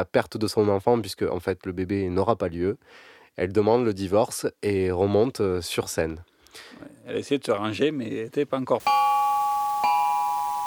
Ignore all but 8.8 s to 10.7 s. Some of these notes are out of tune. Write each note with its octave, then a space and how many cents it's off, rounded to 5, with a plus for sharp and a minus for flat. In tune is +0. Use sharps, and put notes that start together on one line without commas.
G#5 +0 C#6 +40
G#5 +0 B5 -15